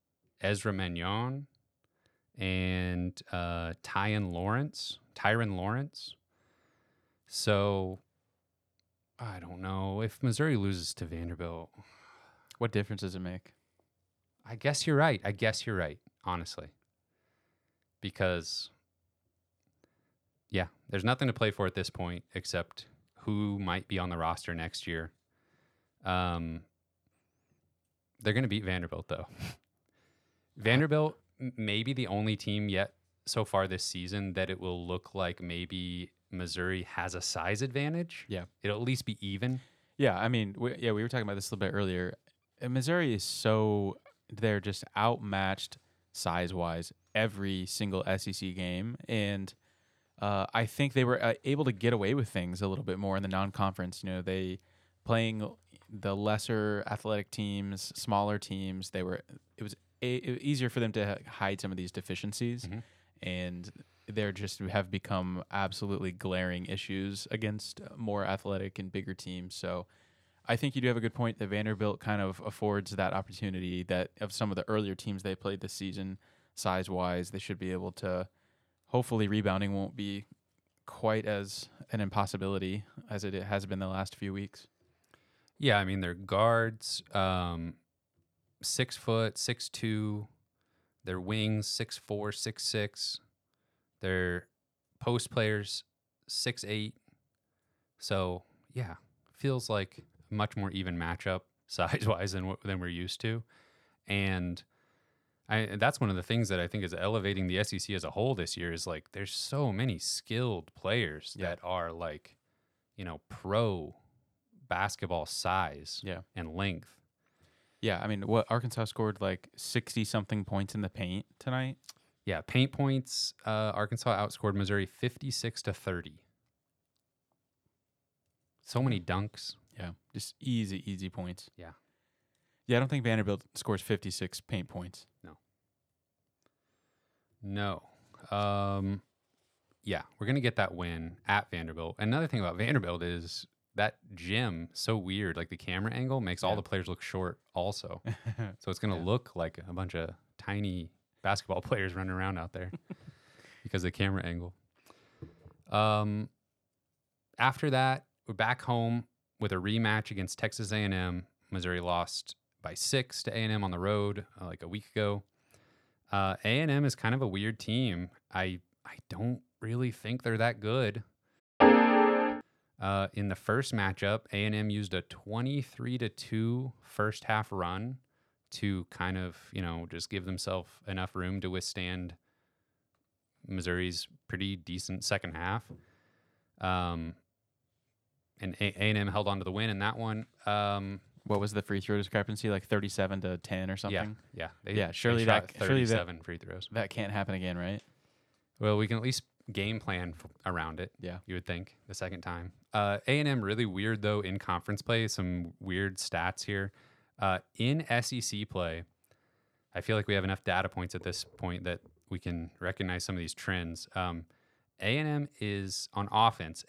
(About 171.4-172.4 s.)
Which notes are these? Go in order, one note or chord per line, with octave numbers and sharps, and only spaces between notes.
A#3 C4 D4 G#4 A4